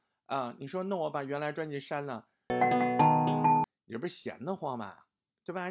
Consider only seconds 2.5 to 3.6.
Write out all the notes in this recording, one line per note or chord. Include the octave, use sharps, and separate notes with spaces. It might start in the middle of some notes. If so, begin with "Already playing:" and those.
Already playing: B2 F#3 A4
F#5
B3
F#5
D#3 A5
G#3
A5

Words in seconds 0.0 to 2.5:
啊，你说那我把原来专辑删了，